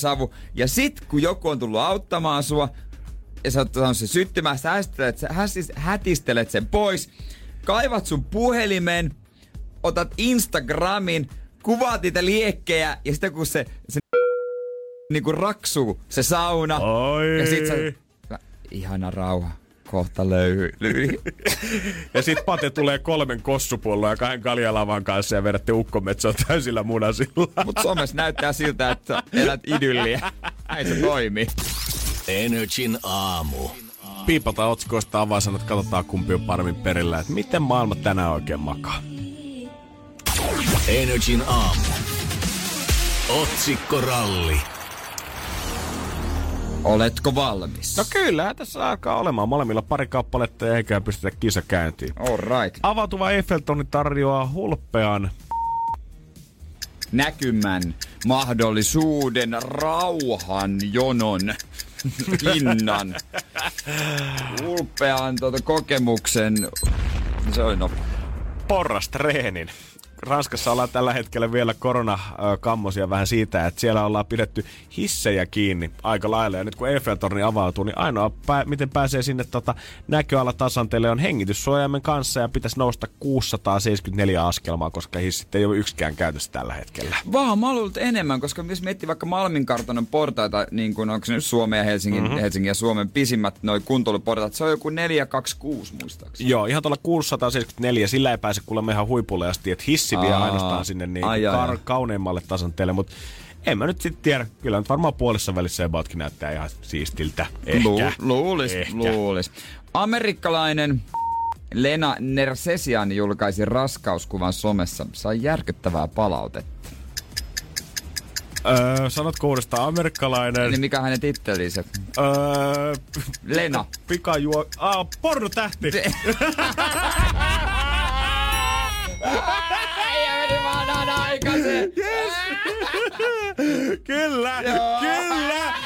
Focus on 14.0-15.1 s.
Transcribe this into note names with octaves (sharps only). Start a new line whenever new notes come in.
B4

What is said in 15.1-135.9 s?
niinku raksuu, se sauna. Oi. Ja sit sä, ihana rauha, kohta löyhy. Ja sit Pate tulee kolmen kossupullon ja kahden kaljalavan kanssa ja vedätte ukkometsoa täysillä munasilla. Mut somessa näyttää siltä, että elät idylliä. Näin se toimii. Energin aamu. Piipata otsikoista avaisanat, katsotaan kumpi on paremmin perillä, että miten maailma tänään oikein makaa. Energin aamu. Otsikkoralli. Oletko valmis? No kyllä, tässä alkaa olemaan molemmilla pari kappaletta ja eikä pystytä kisa käyntiin. All right. Avautuva Eiffeltoni tarjoaa hulppean Näkymän, mahdollisuuden, rauhan, jonon, hinnan, ulpean tuota kokemuksen. Se oli nopea. porrastreenin. Ranskassa ollaan tällä hetkellä vielä koronakammosia vähän siitä, että siellä ollaan pidetty hissejä kiinni aika lailla. Ja nyt kun Eiffeltorni avautuu, niin ainoa pää, miten pääsee sinne tota näköalatasanteelle on hengityssuojaimen kanssa ja pitäisi nousta 674 askelmaa, koska hissit ei ole yksikään käytössä tällä hetkellä. Vaan mä että enemmän, koska jos miettii vaikka Malmin kartanon portaita, niin kuin onko se nyt Suomen ja Helsingin, mm-hmm. Helsingin ja Suomen pisimmät noi kuntoiluportaat, se on joku 426 muistaakseni. Joo, ihan tuolla 674, sillä ei pääse kuulemma ihan huipulle asti, että hissi vie Aa, ainoastaan sinne niin ai, ai, kar- kauneimmalle tasanteelle, mutta en mä nyt sitten tiedä. Kyllä nyt varmaan puolessa välissä Ebautkin näyttää ihan siistiltä. Ehkä. Lu- luulis, Ehkä. luulis. Amerikkalainen Lena Nersesian julkaisi raskauskuvan somessa. Sai järkyttävää palautetta. Öö, sanotko uudestaan amerikkalainen? Niin mikä hänen tittelinsä? Öö, Lena. Pikajuo... Ah, pornotähti! Vanhan aikaisen! Kyllä, Joo. kyllä!